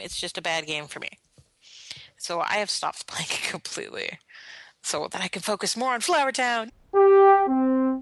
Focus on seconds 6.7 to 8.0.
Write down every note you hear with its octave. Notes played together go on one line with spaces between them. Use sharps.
G4
C4